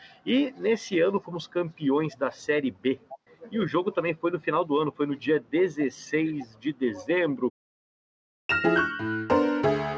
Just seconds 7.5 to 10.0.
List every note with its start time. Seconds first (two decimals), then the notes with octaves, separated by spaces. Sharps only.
8.49 F6 A#6 E7
8.64 F3 E4 G#4
8.76 C#6 F#6 G6
8.99 A2
9.30 B3 D4 A#4 C5
9.63 D2 G#4 E5